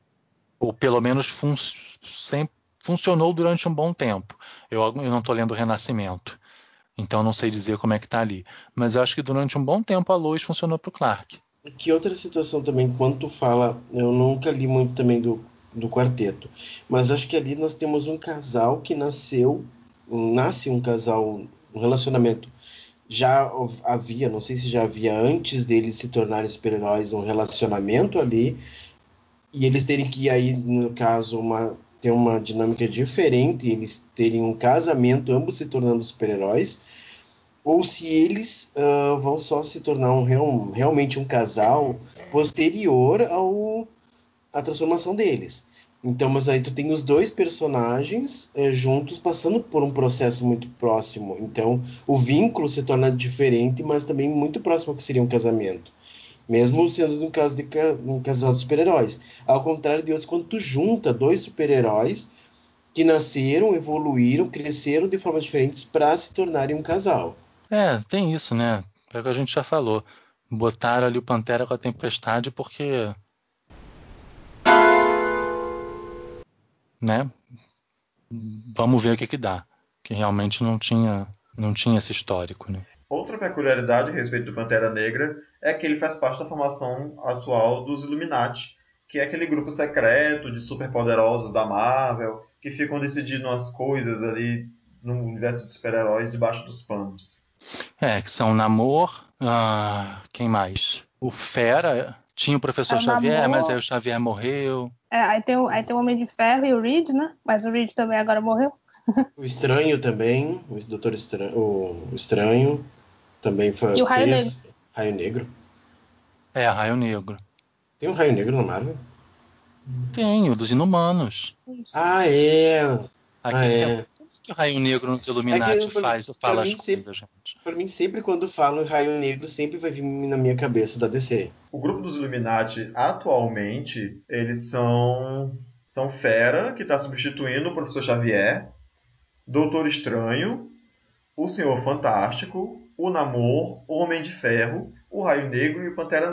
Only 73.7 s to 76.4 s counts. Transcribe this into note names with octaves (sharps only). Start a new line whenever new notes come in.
A3 B3 F4 G#4 B4 F5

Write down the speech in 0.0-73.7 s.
Ou pelo menos fun sempre funcionou durante um bom tempo. Eu, eu não estou lendo Renascimento. Então não sei dizer como é que está ali. Mas eu acho que durante um bom tempo a Lois funcionou para o Clark. Que outra situação também, quando tu fala, eu nunca li muito também do, do quarteto, mas acho que ali nós temos um casal que nasceu, nasce um casal, um relacionamento já havia, não sei se já havia antes deles se tornarem super-heróis, um relacionamento ali, e eles terem que aí, no caso, uma, ter uma dinâmica diferente, eles terem um casamento, ambos se tornando super-heróis, ou se eles uh, vão só se tornar um, real, realmente um casal posterior ao a transformação deles. Então, mas aí tu tem os dois personagens é, juntos passando por um processo muito próximo. Então, o vínculo se torna diferente, mas também muito próximo que seria um casamento. Mesmo sendo no caso de um casal de super-heróis. Ao contrário de outros, quando tu junta dois super-heróis que nasceram, evoluíram, cresceram de formas diferentes para se tornarem um casal. É, tem isso, né? É o que a gente já falou. Botaram ali o Pantera com a Tempestade porque,